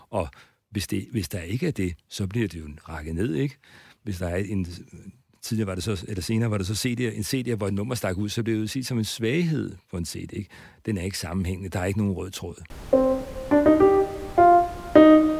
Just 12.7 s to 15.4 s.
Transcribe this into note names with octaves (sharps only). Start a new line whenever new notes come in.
C4
D4
D#4
G4
F4
D#4